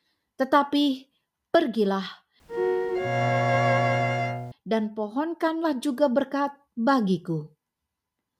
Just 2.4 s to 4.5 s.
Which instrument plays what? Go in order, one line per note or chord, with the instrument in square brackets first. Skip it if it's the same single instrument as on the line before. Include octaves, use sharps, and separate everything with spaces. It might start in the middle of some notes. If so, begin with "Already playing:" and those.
[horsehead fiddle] F#4 A#4
[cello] B2 F5 [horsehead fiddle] C#5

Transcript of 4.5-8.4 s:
dan pohonkanlah juga berkat bagiku.